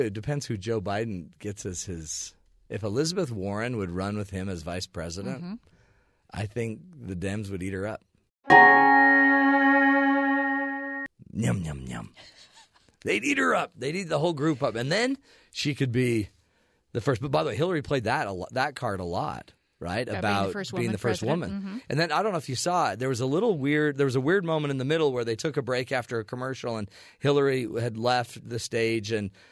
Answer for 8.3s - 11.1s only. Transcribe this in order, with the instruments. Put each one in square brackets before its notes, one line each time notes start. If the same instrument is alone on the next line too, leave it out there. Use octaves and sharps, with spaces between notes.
[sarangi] C#4 [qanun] G#4 C#5 [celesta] F#5 G5 A#5 [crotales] A#6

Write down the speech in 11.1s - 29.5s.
Yum yum yum. They'd eat her up. They'd eat the whole group up, and then she could be the first. But by the way, Hillary played that a lot, that card a lot, right? About being the first woman the first woman. Mhm. And then I don't know if you saw it. There was a little weird. There was a weird moment in the middle where they took a break after a commercial, and Hillary had left the stage and